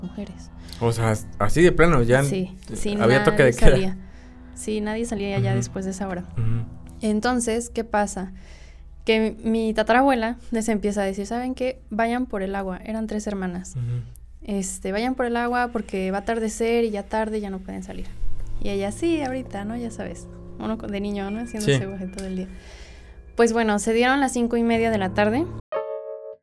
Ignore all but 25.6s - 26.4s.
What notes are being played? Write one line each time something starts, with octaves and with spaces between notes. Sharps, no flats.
A4 C#5 D#5